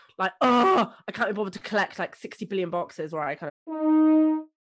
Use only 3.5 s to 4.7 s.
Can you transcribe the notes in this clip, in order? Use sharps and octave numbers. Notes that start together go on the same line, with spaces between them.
D#4